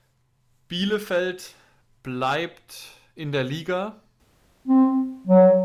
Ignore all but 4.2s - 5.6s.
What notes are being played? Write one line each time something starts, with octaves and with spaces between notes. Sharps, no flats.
C4
F#3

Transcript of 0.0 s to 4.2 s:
Bielefeld bleibt in der Liga